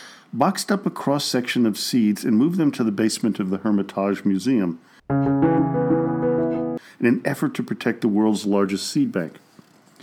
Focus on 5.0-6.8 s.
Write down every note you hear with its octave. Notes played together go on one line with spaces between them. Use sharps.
C#3
C#3
E3
E3
B3
E3
B3
B3
E4
B3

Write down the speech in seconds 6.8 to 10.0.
in an effort to protect the world's largest seed bank.